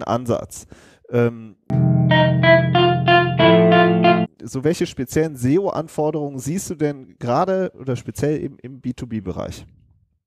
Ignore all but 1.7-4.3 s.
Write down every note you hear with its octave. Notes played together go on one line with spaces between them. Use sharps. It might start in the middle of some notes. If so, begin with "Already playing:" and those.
Already playing: F2 C3 D#3 G#3
D#4
E4
F4
F4
A2 F3 A3 E4
F4
F4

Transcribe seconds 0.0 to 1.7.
Ansatz. Ähm,